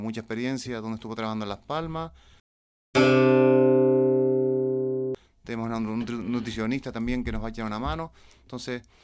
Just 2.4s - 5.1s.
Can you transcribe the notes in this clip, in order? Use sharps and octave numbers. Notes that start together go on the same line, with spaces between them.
C3 D4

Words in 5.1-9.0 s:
Tenemos un nutricionista también que nos va a echar una mano. Entonces,